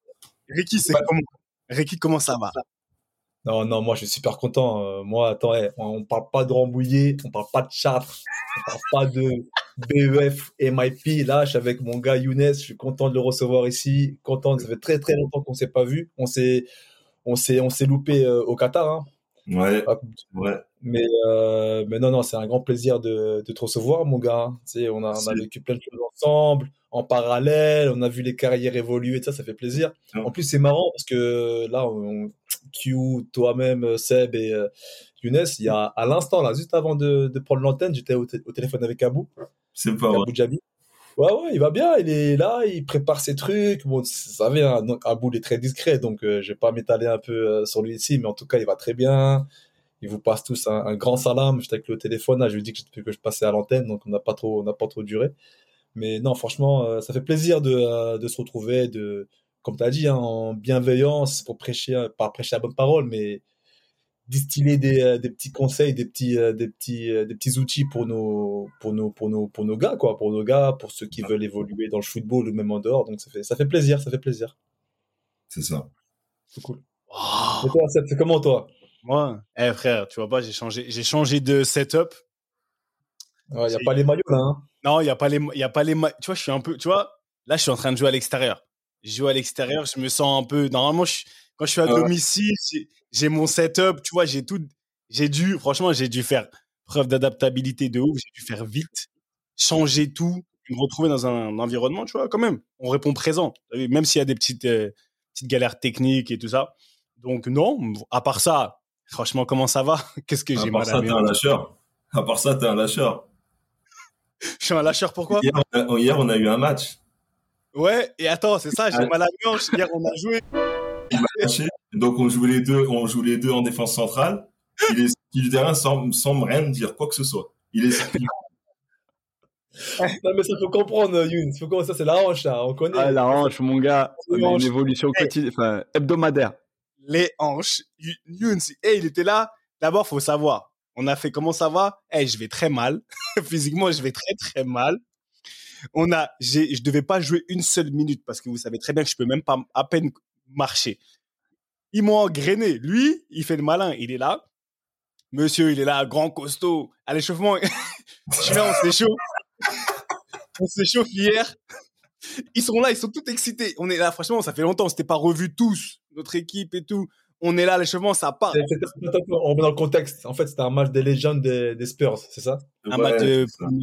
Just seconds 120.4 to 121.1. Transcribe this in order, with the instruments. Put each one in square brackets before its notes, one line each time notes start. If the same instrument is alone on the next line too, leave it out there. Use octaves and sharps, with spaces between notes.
[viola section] C#4 E4 B4 D5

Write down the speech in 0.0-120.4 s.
Ricky, c'est comment Ricky, comment ça va? Non, non, moi je suis super content. Euh, moi, attends, on parle pas de Rambouillet, on parle pas de Chartres, on parle pas de BEF, MIP. Là, je suis avec mon gars Younes, je suis content de le recevoir ici. Content, ça fait très très longtemps qu'on s'est pas vu. On s'est, on s'est, on s'est loupé euh, au Qatar. Hein. Ouais. ouais. Mais, euh, mais non, non, c'est un grand plaisir de, de te recevoir, mon gars. Tu sais, on a, on a vécu plein de choses ensemble, en parallèle. On a vu les carrières évoluer, ça, ça fait plaisir. En plus, c'est marrant parce que là, on, Q, toi-même, Seb et euh, Younes, il y a à l'instant, là, juste avant de, de prendre l'antenne, j'étais au, téléphone avec Abou. C'est pas Abou Jabi. Ouais, ouais, il va bien. Il est là, il prépare ses trucs. Bon, vous savez, un, un boule est très discret, donc euh, je vais pas m'étaler un peu euh, sur lui ici, mais en tout cas, il va très bien. Il vous passe tous un, un grand salam. J'étais avec le téléphone, là, je lui dis que je, que je passais à l'antenne, donc on n'a pas trop, on n'a pas trop duré. Mais non, franchement, euh, ça fait plaisir de, euh, de se retrouver, de, comme tu as dit, hein, en bienveillance, pour prêcher, pas prêcher la bonne parole, mais distiller des, euh, des petits conseils, des petits, euh, des petits, euh, des petits outils pour nos, pour nos, pour nos, pour nos gars, quoi, pour nos gars, pour ceux qui veulent évoluer dans le football ou même en dehors. Donc ça fait, ça fait plaisir, ça fait plaisir. C'est ça. C'est cool. Oh, Et toi, Seth, c'est comment toi? Moi, eh frère, tu vois pas, j'ai changé, j'ai changé de setup. Il ouais, y a pas les maillots là. Hein. Non, il y a pas les, il y a pas les, ma- tu vois, je suis un peu, tu vois, là, je suis en train de jouer à l'extérieur. Joue à l'extérieur, je me sens un peu, normalement, je, quand je suis à Ah ouais. domicile, j'ai- mon setup, tu vois, j'ai tout, j'ai dû, franchement, j'ai dû faire preuve d'adaptabilité de ouf, j'ai dû faire vite, changer tout, me retrouver dans un environnement, tu vois, quand même, on répond présent, même s'il y a des petites, euh, petites galères techniques et tout ça. Donc, non, à part ça, franchement, comment ça va? Qu'est-ce que À j'ai part mal à ça, la t'es un lâcheur. À part ça, t'es un lâcheur. Je suis un lâcheur, pourquoi? Hier, on a, hier, on a eu un match. Ouais, et attends, c'est ça, j'ai Ah. mal à la hanche. Hier, on a joué.